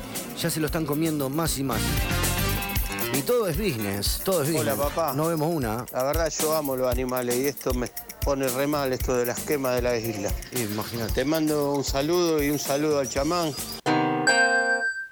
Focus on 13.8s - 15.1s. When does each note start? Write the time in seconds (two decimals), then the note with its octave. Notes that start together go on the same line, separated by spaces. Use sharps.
13.86 C3 D#3 B3
14.27 A#3 C4 G6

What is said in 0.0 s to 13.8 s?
ya se lo están comiendo más y más. Y todo es business, todo es business. Hola, papá. No vemos una. La verdad yo amo los animales y esto me pone re mal esto de las quemas de la isla. Imagínate. Te mando un saludo y un saludo al chamán.